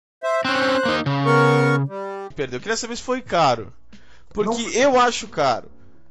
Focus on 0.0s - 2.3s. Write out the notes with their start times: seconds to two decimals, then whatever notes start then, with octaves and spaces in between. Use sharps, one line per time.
0.23 C5 E5
0.45 C4 C#4 C5 F#6
0.85 A#3 D#4
1.06 C#3
1.26 B3 A#4 C#6
1.88 G3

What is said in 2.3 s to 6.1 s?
perdeu. Eu queria saber se foi caro. Porque Não- eu acho caro.